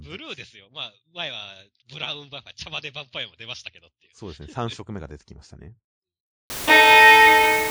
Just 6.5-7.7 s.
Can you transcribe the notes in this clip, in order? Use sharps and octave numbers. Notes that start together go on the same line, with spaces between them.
D#4 A4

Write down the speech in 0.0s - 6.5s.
ブルーですよ。まあ、前はブラウンヴァンパイア、茶葉でヴァンパイアも出ましたけどっていう。そうですね。3色目が出てきましたね。